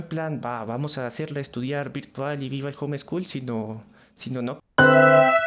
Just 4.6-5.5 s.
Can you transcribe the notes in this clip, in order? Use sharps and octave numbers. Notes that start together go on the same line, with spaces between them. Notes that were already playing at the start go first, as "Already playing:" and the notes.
D3 C4 B4 E5 F#6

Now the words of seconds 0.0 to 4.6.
plan, va, vamos a hacerla estudiar virtual y viva el homeschool, sino, sino no